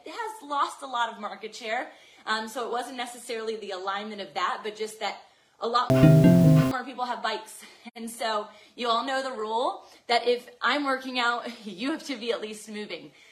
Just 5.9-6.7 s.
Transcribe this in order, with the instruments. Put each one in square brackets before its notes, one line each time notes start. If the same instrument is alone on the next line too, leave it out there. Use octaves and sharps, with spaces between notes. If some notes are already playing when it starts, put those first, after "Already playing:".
Already playing: [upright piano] C3
[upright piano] C3 [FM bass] D#3
[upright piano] C3 [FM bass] F3
[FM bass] D#3 [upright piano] C4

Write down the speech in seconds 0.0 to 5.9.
has lost a lot of market share. Um, so it wasn't necessarily the alignment of that, but just that a lot